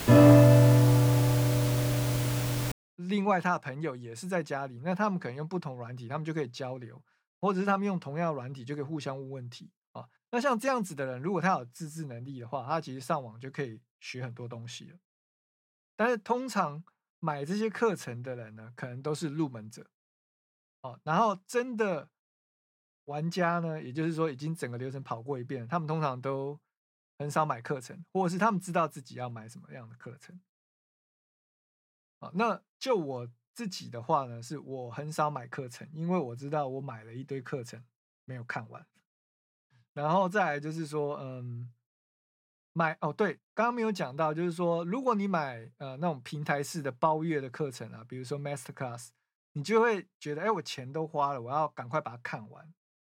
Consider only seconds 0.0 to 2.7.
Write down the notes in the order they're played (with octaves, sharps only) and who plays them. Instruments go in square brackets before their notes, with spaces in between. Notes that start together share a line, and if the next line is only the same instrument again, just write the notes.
[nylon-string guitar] B2 D4 E5